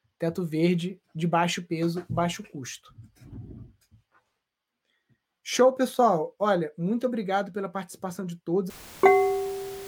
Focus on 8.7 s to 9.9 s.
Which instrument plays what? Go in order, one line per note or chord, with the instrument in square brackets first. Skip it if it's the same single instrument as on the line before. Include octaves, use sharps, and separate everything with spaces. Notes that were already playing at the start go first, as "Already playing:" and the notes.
[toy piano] G4 F#5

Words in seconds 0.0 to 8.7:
Teto verde, de baixo peso, baixo custo. Show, pessoal. Olha, muito obrigado pela participação de todos.